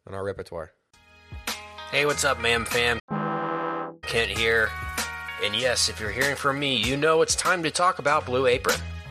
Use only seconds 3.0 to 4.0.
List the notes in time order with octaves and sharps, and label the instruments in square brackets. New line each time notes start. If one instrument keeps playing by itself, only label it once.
[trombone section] E2 G2 C4 [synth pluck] D#3 G#3 [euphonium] E3